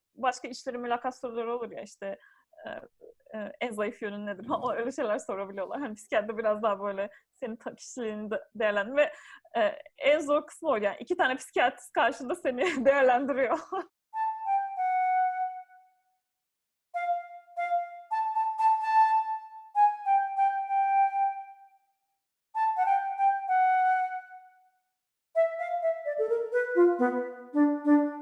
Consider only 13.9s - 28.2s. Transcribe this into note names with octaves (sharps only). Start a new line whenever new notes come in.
A5
G5
F#5
F5
F5
A5
A5
A5
A5
G#5
G5
G5
G5
A5
F#5
G5
G5
F#5
E5
F5
E5
D5
A4
A#4
B4
F4
B3
D4
D4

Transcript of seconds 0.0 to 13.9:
başka işlerin mülakat soruları olur ya işte e, e, en zayıf yönün nedir? O öyle şeyler sorabiliyorlar. Hani psikiyatride biraz daha böyle senin kişiliğini de değerlendir ve e, en zor kısmı o yani iki tane psikiyatrist karşında seni değerlendiriyor.